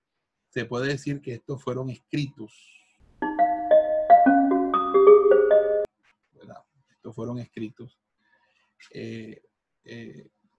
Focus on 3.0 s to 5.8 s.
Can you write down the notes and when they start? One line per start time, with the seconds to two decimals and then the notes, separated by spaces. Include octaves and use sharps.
3.22 D#4
3.39 F5
3.71 D#5
4.10 F5
4.26 C#4
4.51 F#4
4.74 D#6
4.94 G4
5.07 G#4
5.31 C5
5.51 D#5